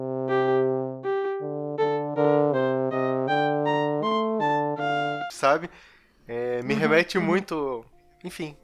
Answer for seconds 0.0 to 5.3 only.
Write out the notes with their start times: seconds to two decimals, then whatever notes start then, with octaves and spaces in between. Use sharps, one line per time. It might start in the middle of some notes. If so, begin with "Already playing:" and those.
Already playing: C3
0.29 G4
1.04 G4
1.41 D3
1.78 D3 A4
2.16 D3 A#4
2.54 C3 C5
2.91 C3 D#5
3.28 D3 G5
3.66 A#5
4.03 A3 C6
4.41 D3 A5
4.78 D3 F5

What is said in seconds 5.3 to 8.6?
sabe? É, me Uhum, remete uhum. muito. Enfim,